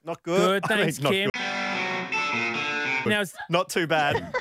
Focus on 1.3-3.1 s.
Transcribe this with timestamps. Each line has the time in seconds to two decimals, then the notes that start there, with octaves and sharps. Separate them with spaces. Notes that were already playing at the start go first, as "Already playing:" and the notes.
1.35 G3 B3
1.73 C3 F#3
2.13 D4 A4
2.33 A#2
2.55 D3
2.85 C3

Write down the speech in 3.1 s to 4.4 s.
good. Now it's- Not too bad.